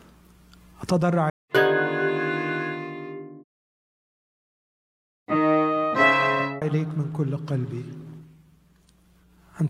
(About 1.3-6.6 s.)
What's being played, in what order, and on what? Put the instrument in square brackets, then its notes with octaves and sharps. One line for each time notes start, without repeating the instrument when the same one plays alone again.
[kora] D3 B3 D#4 [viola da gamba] D#3 F4 [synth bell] G4 [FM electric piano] F#6 G#6
[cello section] D#3 [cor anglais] D#5
[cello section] C#3 E5 [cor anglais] C5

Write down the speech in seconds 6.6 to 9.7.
إليك من كل قلبي أن